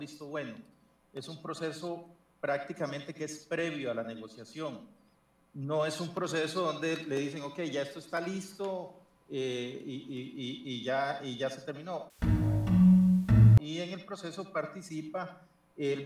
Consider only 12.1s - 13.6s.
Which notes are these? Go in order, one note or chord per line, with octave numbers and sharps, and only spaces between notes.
G#1 D#4
F#3
A2 G#3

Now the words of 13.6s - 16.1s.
Y en el proceso participa el